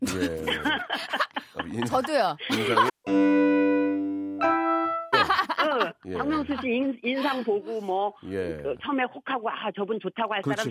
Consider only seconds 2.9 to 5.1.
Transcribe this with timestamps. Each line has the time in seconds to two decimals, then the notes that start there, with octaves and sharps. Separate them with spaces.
3.07 G2 B4
4.41 E4 E5 G5 E6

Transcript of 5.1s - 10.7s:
어, 예. 박명수 씨 인, 인상 보고 뭐 예. 어, 처음에 혹하고 아 저분 좋다고 할 그렇지,